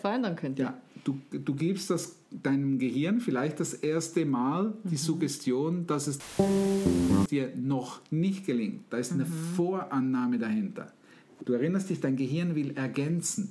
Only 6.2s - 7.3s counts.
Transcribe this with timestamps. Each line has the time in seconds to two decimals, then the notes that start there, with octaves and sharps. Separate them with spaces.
6.39 G3
6.86 F2
7.10 G2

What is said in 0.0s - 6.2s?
verändern könnte. Ja, du, du gibst das deinem Gehirn vielleicht das erste Mal die Suggestion, dass es